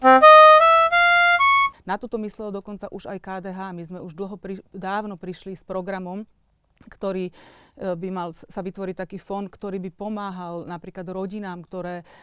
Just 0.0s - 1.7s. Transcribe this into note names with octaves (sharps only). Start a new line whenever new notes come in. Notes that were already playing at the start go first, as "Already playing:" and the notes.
C4
D#5
E5
F5
C#6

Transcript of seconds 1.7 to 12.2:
Na toto myslelo dokonca už aj KDH. My sme už dlho pri, dávno prišli s programom, ktorý e, by mal sa vytvoriť taký fond, ktorý by pomáhal napríklad rodinám, ktoré